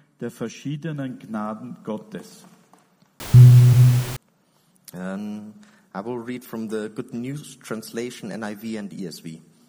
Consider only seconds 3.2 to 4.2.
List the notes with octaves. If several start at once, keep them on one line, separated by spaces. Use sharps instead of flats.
B2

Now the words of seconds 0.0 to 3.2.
der verschiedenen Gnaden Gottes.